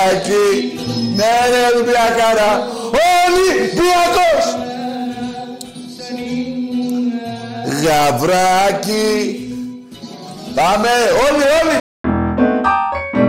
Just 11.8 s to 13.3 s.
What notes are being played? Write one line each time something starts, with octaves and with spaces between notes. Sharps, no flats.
E1 E3
A3 B3 C4 D#4 F#4
G5 A5 A#5 D6 D#6 G6
C#5 C#7
G#2 B2 G3 A3